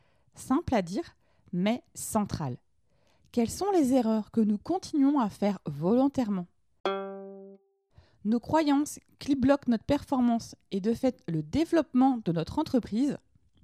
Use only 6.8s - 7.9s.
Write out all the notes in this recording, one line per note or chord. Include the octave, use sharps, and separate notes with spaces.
G3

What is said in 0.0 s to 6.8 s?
Simple à dire, mais centrale. Quelles sont les erreurs que nous continuons à faire volontairement?